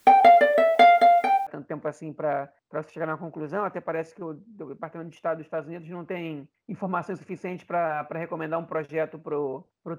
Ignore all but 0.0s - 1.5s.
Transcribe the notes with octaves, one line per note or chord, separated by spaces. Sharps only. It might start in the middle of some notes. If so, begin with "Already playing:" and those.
G5
F5
D5
E5
F5
F5
G5